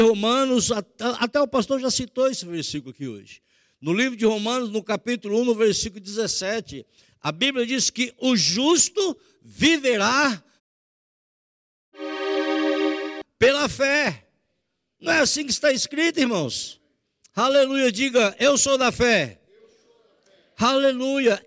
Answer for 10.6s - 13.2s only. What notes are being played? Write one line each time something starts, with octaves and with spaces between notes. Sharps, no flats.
D#4 G4 C#5 D#5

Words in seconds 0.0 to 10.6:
Romanos, até o pastor já citou esse versículo aqui hoje. No livro de Romanos, no capítulo 1, no versículo 17, a Bíblia diz que o justo viverá